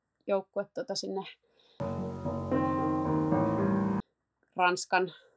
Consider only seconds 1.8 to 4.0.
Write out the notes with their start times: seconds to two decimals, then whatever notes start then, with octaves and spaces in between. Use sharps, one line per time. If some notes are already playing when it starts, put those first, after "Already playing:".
Already playing: F#1
1.98 F#2
2.25 F#1
2.51 D#3 C4
2.79 D#3
3.05 D#2
3.31 A1
3.58 G2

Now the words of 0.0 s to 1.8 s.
joukkue tota sinne